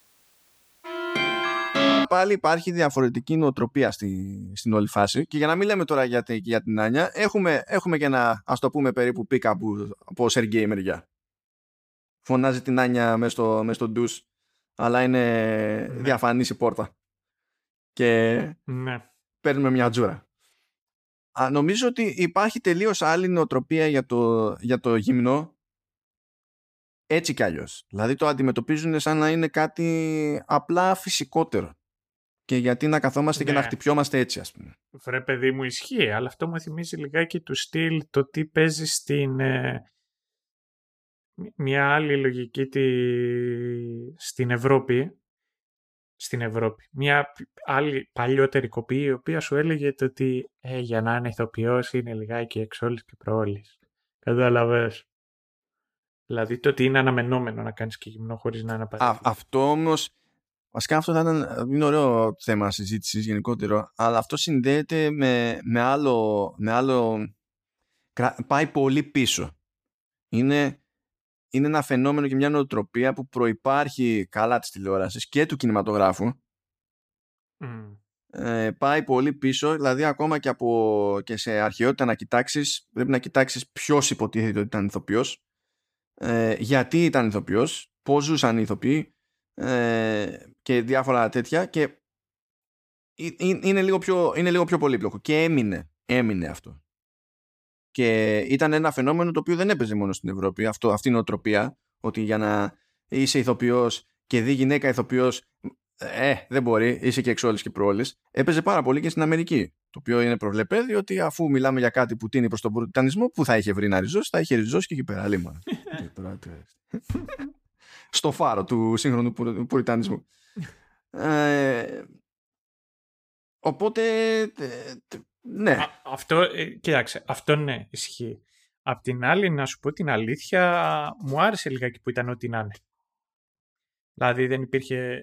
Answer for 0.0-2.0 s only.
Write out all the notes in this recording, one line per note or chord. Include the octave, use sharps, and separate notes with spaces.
E4 F4
G5 C7
D6 G#6
C#2 C#4 A4 C5 C#5 E5